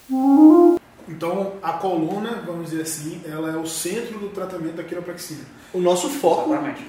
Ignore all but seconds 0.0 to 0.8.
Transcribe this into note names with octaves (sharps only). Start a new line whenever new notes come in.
C4
C#4
D#4
F4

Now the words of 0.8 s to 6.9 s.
Então, a coluna, vamos dizer assim, ela é o centro do tratamento da quiropraxia. O nosso foco Exatamente.